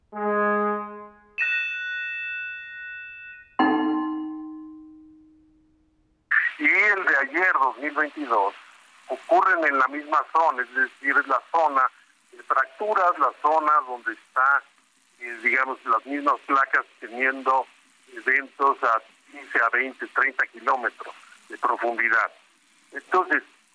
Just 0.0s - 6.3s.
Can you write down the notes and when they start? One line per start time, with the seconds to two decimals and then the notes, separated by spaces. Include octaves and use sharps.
0.13 G#3
1.38 F#6 A#6 D#7 E7
3.59 D#4 G5 C6